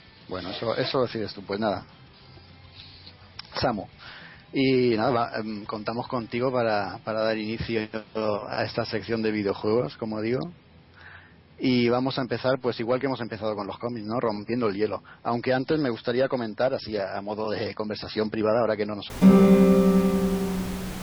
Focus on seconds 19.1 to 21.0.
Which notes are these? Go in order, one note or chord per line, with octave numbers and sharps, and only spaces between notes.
F#3 G3 C4